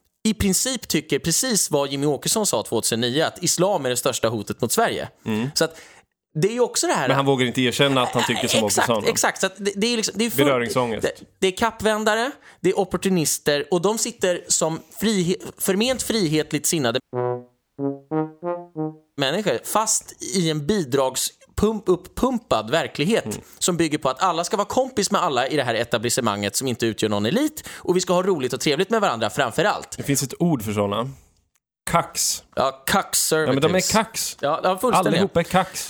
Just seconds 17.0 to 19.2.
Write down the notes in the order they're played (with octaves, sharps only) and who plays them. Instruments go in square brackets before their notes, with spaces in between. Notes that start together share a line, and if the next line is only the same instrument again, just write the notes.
[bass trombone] B2
C#3
D#3
F3
D#3